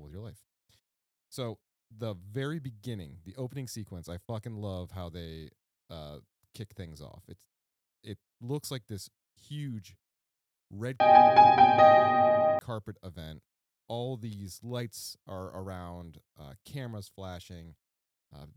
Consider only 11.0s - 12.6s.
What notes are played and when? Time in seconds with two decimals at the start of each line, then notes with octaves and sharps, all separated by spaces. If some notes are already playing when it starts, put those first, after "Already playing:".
Already playing: D#5 G5 G#5
11.15 G#5
11.36 G#5
11.58 G5
11.78 D#5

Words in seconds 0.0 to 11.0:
with your life. So the very beginning, the opening sequence, I fucking love how they uh kick things off. It's it looks like this huge red